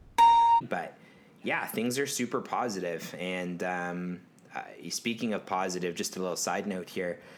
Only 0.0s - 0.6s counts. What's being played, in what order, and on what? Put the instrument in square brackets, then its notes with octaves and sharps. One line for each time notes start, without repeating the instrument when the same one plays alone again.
[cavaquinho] A#5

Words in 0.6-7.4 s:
But yeah, things are super positive. And um, uh, speaking of positive, just a little side note here.